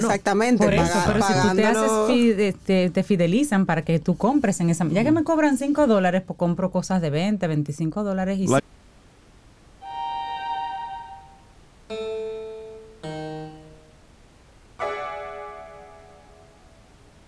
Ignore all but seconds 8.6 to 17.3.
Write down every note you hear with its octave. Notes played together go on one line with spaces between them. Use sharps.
G5 A#5
A3
D#3
G#4 D5 E5 F#5 D6